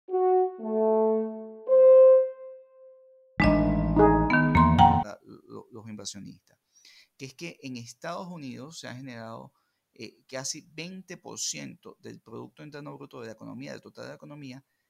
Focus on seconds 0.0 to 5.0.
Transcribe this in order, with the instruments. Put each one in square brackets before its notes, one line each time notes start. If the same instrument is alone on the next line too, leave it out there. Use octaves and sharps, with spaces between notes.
[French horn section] F#4
A3
C5
[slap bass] A1 D#3 [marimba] G#3 D4 D#5
[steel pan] D#4 G#4
[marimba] D#3 B3
[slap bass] E2 [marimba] A#3 C6
[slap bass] F2 A#2 D3 [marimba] F#5 G5 A#5